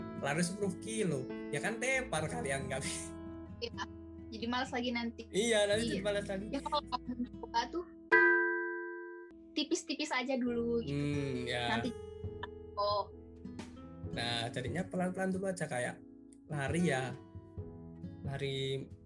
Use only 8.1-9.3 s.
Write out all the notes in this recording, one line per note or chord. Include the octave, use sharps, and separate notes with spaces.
F4 A4 B5 G6 G#6 B6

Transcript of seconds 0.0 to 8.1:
lari 10 kilo. Ya kan tepar kalian nggak bisa iya jadi malas lagi nanti. Iya nanti iya. malas lagi. Ya kalau coba tuh